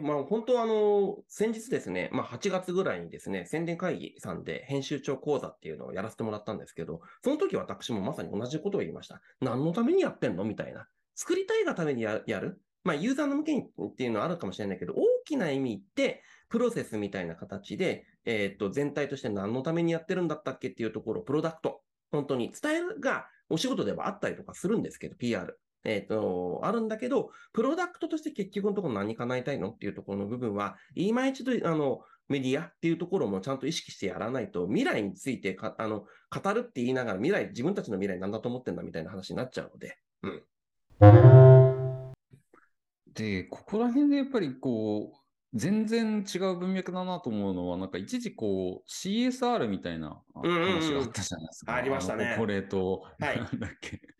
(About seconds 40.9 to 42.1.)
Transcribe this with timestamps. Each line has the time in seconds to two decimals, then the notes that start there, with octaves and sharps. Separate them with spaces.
41.02 G#2
41.12 A#2
41.22 C3